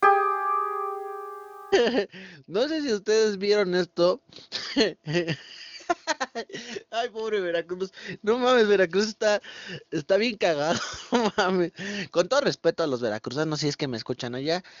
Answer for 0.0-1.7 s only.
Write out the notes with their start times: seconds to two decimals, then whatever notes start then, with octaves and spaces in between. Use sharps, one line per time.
0.02 G4 G#4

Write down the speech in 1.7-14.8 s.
no sé si ustedes vieron esto. Ay, pobre Veracruz. No mames, Veracruz está, está bien cagado. No mames. Con todo respeto a los veracruzanos, si es que me escuchan allá.